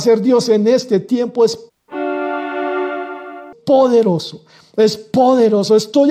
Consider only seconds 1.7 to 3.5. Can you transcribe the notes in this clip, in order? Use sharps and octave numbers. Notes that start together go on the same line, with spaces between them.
D4 F#4 D5 F5